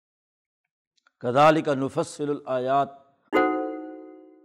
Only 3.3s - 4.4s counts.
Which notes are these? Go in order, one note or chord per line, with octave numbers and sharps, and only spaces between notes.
D#4 E4 F#4 A4 C5 F#5